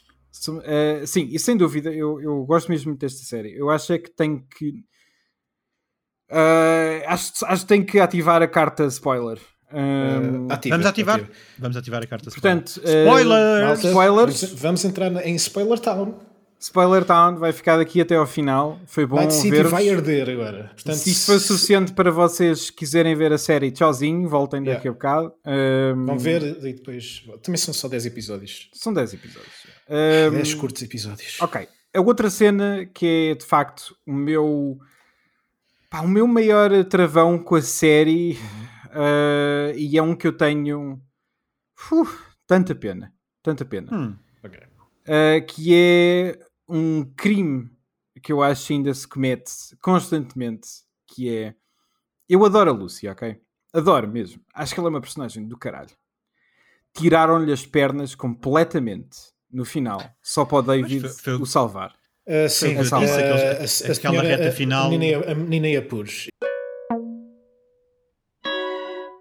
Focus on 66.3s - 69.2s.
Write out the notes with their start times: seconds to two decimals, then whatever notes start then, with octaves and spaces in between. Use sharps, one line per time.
66.42 B4 C#5 D5
66.90 A#3
68.45 D#4 F#4 C#5 B5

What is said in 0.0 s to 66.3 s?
Sum- eh, sim, e sem dúvida, eu, eu gosto mesmo muito desta série. Eu acho é que tem que. eh, acho, acho que tem que ativar a carta spoiler. Ahm, Eh, ativa, Vamos ativar? ativa. Vamos ativar a carta. portanto, eh, Spoilers! Vamos, vamos entrar em Spoiler Town. Spoiler Town vai ficar daqui até ao final. Foi bom Night City ver. vai arder agora. Portanto, Se isto foi suficiente para vocês quiserem ver a série, tchauzinho, voltem daqui a bocado. Ahm, Vão ver e depois. Também são só 10 episódios. São 10 episódios. Ahm, 10 curtos episódios. Ok. A outra cena que é de facto o meu pá, o meu maior travão com a série uh, e é um que eu tenho uf, tanta pena, tanta pena, Hum, uh, que é um crime que eu acho que ainda se comete constantemente, que é eu adoro a Lucy, ok? Adoro mesmo. Acho que ela é uma personagem do caralho. Tiraram-lhe as pernas completamente no final, só para o David foi- foi- o salvar. Uh, sim, eu uh, a- a aquela senhora- reta a- final. A menina, a e a.